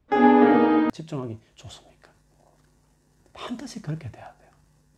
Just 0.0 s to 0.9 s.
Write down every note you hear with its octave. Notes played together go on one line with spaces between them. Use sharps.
B3 D4 G#4
A#3 D#4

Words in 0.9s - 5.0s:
집중하기 좋습니까? 반드시 그렇게 돼야 돼요.